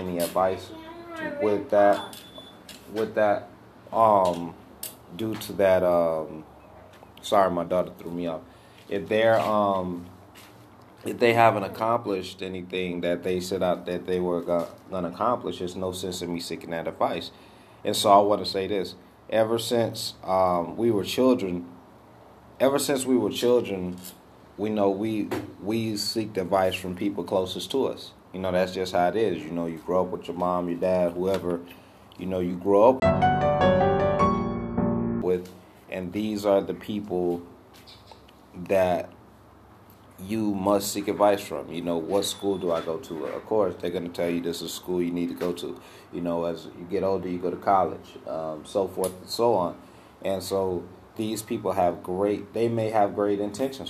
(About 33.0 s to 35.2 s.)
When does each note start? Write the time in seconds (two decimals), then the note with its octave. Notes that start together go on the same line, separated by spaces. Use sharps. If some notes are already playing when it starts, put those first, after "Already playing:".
33.02 G1 G2 F#3 E5
33.22 F#5
33.41 D5
33.61 G1 G2 F#3 C#5
33.80 G4
34.00 D5
34.19 A#1 A#2 G3 C#6
34.77 A#1 A#2 G3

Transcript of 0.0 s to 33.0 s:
any advice with that with that um due to that um sorry my daughter threw me off. If they're um if they haven't accomplished anything that they set out that they were going to accomplish, there's no sense in me seeking that advice. And so I want to say this: ever since um, we were children, ever since we were children, we know we we seek advice from people closest to us. You know, that's just how it is. You know, you grow up with your mom, your dad, whoever, you know, you grow up